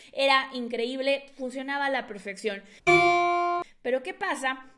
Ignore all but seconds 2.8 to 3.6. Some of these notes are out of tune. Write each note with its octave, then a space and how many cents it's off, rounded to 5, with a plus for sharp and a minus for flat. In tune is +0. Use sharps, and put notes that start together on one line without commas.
F4 +0 D6 -20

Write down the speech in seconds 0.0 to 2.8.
era increíble, funcionaba a la perfección.